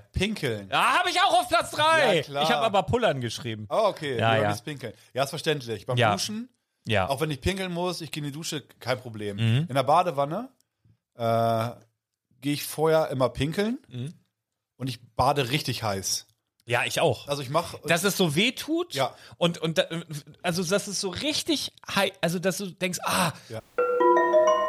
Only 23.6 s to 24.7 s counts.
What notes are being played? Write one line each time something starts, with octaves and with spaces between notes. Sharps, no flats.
B4
F4
E5
D#5
C6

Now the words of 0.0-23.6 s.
Pinkeln. Ja, habe ich auch auf Platz drei. Ja, klar. Ich habe aber Pullern geschrieben. Oh, okay. Ja, ja. pinkeln. Ja, ist verständlich. Beim Ja. Duschen, Ja. auch wenn ich pinkeln muss, ich gehe in die Dusche, kein Problem. Mhm. In der Badewanne äh, gehe ich vorher immer pinkeln Mhm. und ich bade richtig heiß. ja, ich auch. Also ich mache dass es so weh tut Ja. und und da, also dass es so richtig heiß, also dass du denkst, ah, Ja.